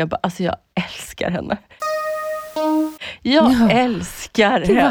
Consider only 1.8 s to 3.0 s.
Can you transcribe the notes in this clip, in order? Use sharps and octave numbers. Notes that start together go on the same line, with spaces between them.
D#5
D#4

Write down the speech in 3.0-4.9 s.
Jag Ja. älskar vad henne.